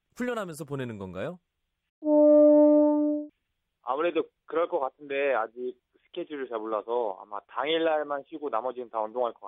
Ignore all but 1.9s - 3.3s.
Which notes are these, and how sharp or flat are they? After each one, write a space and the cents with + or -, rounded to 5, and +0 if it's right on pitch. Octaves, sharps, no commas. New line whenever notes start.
D4 +25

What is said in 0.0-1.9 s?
훈련하면서 보내는 건가요?